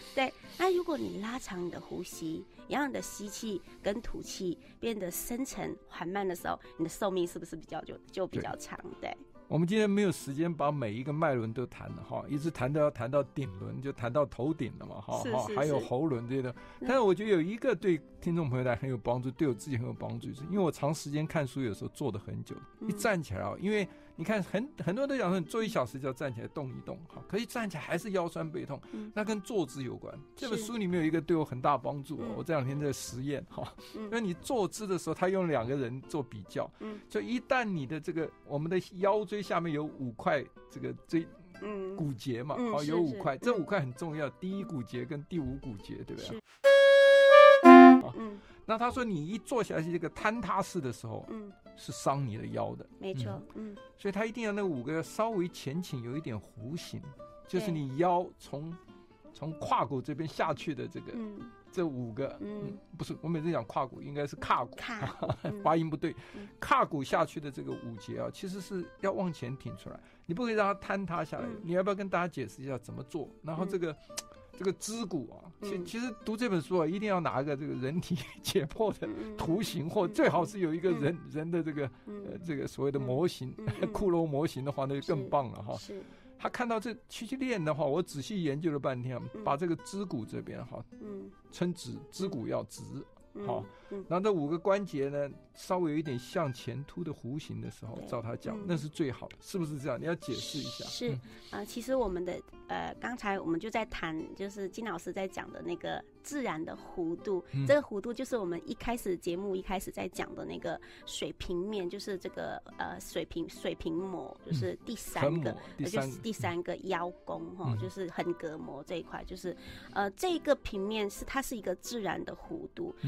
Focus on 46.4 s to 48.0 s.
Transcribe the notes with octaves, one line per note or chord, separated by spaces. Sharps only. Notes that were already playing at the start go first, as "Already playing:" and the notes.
C#5
D5
C4 F4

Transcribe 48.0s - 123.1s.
哈，嗯。那他说你一坐下去这个坍塌式的时候，嗯，是伤你的腰的，没错，嗯。所以他一定要那五个稍微前倾，有一点弧形，就是你腰从从胯骨这边下去的这个，嗯。这五个，嗯，不是，我每次讲胯骨，应该是胯骨，发音不对，胯骨下去的这个五节啊，其实是要往前挺出来，你不可以让它坍塌下来。你要不要跟大家解释一下怎么做？然后这个这个肢骨啊，其其实读这本书啊，一定要拿一个这个人体解剖的图形，或最好是有一个人人的这个呃这个所谓的模型，骷髅模型的话，那就更棒了哈。他看到这七七链的话，我仔细研究了半天，把这个支骨这边哈，嗯，称直，支骨要直。好，嗯。然后这五个关节呢，稍微有一点向前凸的弧形的时候，照他讲，那是最好的，是不是这样？你要解释一下。是啊，其实我们的呃，刚才我们就在谈，就是金老师在讲的那个自然的弧度，这个弧度就是我们一开始节目一开始在讲的那个水平面，就是这个呃水平水平膜，就是第三个，就是第三个。腰弓哈，就是横膈膜这一块，就是呃这个平面是它是一个自然的弧度。